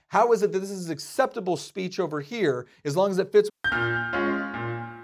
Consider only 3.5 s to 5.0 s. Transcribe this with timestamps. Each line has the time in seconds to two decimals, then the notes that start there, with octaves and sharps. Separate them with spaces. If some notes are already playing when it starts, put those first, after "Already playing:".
3.64 G6
3.72 A#2 F6
4.13 G#3 C#4 F4
4.54 A#2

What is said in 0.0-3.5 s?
How is it that this is acceptable speech over here as long as it fits